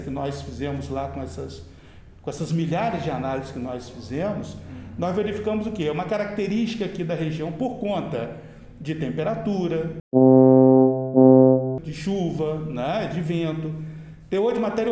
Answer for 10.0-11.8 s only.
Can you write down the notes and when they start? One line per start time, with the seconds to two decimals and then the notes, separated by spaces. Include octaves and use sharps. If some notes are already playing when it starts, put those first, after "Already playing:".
10.14 C3
11.15 C3